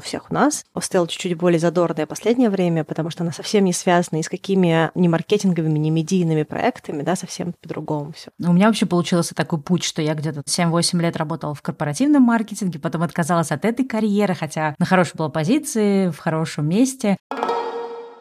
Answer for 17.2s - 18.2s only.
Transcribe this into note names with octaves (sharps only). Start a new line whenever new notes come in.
C#4
A#3
F#3
A#4